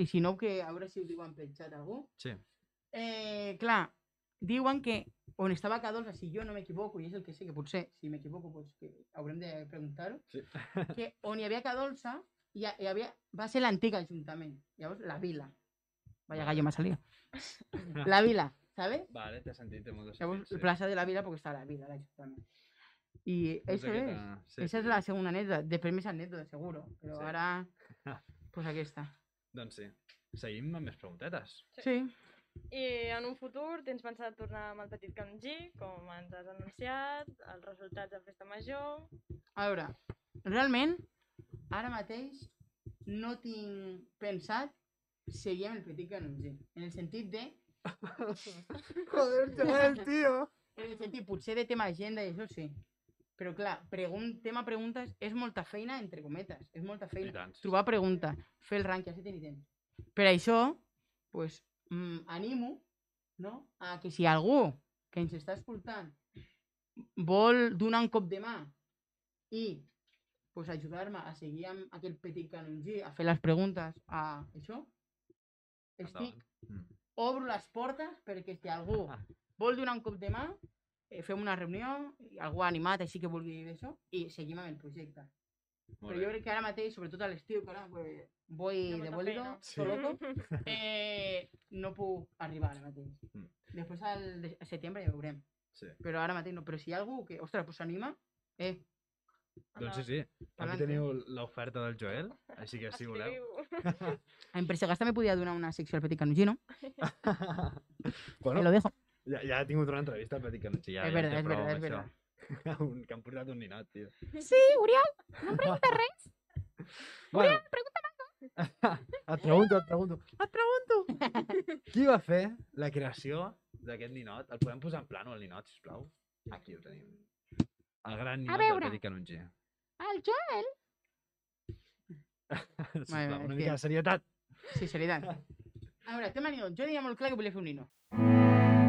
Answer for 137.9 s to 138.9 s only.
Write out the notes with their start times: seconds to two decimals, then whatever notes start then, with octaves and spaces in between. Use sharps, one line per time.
138.14 A2 E3 B3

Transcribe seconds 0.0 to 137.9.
I si no, que a veure si ho diuen pel xat algú. Sí. Eh, clar, diuen que on estava Ca Dolça, si jo no m'equivoco, i és el que sé que potser, si m'equivoco, pues que haurem de preguntar-ho, sí. que on hi havia Ca Dolça hi, ha- hi havia, va ser l'antic ajuntament. Llavors, la vila. Vaya gallo m'ha salido. La vila, ¿sabes? Vale, té sentit, té molt de Llavors, sentit. plaça de la vila porque está la vila, l'ajuntament. I això és. aquesta- sí, Esa sí. és la segona anècdota. Després més anècdota, seguro. Però Sí. ara, pues aquesta. Doncs sí. Seguim amb més preguntetes. Sí. I en un futur tens pensat tornar amb el petit canongí, com ens has anunciat, els resultats de festa major... A veure, realment, ara mateix no tinc pensat seguir amb el petit canongí. En el sentit de... Joder, chaval, tio! En el sentit, potser de tema agenda i això sí. Però clar, pregun tema preguntes és molta feina, entre cometes. És molta feina. tant. Trobar pregunta, fer el rànquing, ja tenir temps. Per això, pues, mm, animo no? a que si algú que ens està escoltant vol donar un cop de mà i pues, ajudar-me a seguir amb aquell petit canongí, a fer les preguntes, a això, estic, Mm. obro les portes perquè si algú Ah. vol donar un cop de mà, eh, fem una reunió, i algú animat així que vulgui dir això, i seguim amb el projecte. Però jo crec que ara mateix, sobretot a l'estiu, que ara pues, voy ha de bólido, feina. Sí. loco, eh, no puc arribar ara mateix. Mm. Després al de- a setembre ja veurem. Sí. Però ara mateix no. Però si hi ha algú que, ostres, pues s'anima, eh, Doncs sí, sí. Aquí teniu l'oferta del Joel, així que si voleu. A Empresa Gas també podia donar una secció al Petit Canugino. bueno, Te lo dejo. ja, ja ha tingut una entrevista al Petit Canutxí. Ja, és ja verdad, és verdad, amb és verdad. un, que han portat un ninot, tio. Sí, Oriol, no em preguntes res. Bueno, et pregunto, et pregunto. Et pregunto! Qui va fer la creació d'aquest ninot? El podem posar en plano, el ninot, sisplau? Aquí ho tenim. El gran ninot veure. del Petit Canutxí. El Joel, Sisplau, una mica de serietat. Sí, seritat. A veure, tema ninot. Jo diria molt clar que volia fer un nino.